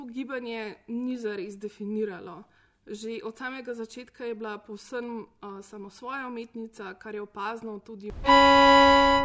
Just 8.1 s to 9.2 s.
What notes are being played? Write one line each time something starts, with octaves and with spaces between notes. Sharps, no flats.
C#4 B5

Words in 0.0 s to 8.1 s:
gibanje ni zares definiralo. Že od samega začetka je bila povsem uh, samosvoja umetnica, kar je opazno tudi